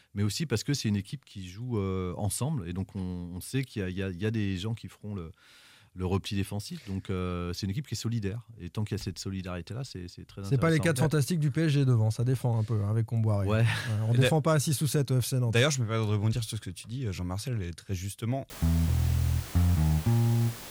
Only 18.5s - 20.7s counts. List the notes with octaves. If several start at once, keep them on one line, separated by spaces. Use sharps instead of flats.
E2
E1
F2
D#2
A#2